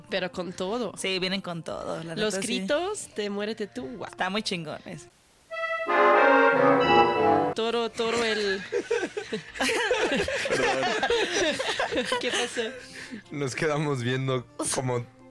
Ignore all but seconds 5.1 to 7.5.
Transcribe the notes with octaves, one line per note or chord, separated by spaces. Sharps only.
E5
G#3 C4 D4 F4 G#4
C#4 A#4 C5
C#3 E3 F#3 B3 C4
E2 A#2 E3 B5 E6
G2 D3 E3